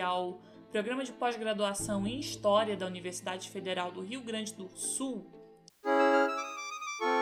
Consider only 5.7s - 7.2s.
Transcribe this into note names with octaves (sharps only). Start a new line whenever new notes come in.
C#4 E4 G#4
E6
F6
E6
D6
D#6
D6
D#6
D#6
D6
C4 F4 A4 C#6